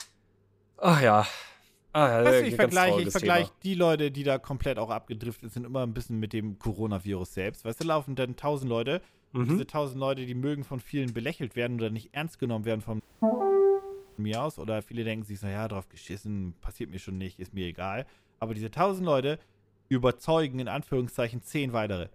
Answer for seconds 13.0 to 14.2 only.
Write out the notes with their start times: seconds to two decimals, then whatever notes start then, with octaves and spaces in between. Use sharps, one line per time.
13.22 A3
13.31 B3
13.40 G4